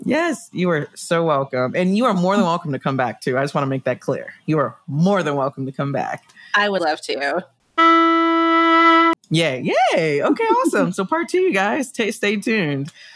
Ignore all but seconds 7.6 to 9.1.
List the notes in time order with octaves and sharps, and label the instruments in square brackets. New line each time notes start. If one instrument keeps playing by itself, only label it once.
[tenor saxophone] E4